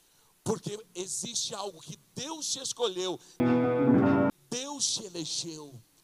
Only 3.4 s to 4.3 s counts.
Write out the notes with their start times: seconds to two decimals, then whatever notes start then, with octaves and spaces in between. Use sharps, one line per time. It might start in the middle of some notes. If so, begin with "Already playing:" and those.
Already playing: B2 E3
3.49 B3
3.64 B3
3.79 C#3
3.88 B2
3.94 A2 G3
4.02 G2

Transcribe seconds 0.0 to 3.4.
Porque existe algo que Deus te escolheu,